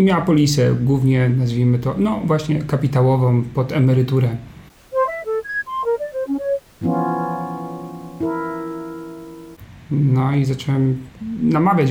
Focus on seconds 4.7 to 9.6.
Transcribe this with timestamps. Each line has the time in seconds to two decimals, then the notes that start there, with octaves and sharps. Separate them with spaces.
4.94 C5
5.08 E5
5.26 A4
5.45 G#6
5.67 C6
5.86 A#4
5.99 D5
6.13 C5
6.27 C#4
6.39 C#5
6.81 E3 F3 B3 C#4 F4
8.20 E4 A#4